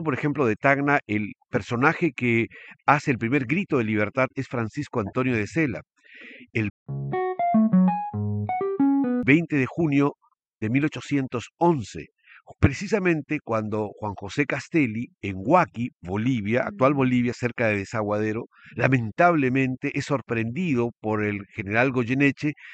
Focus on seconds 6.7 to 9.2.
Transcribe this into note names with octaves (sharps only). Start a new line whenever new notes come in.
C#2
F#4
F5
A3
F#3
G#5
G#2
F#5
G4
C#4
B3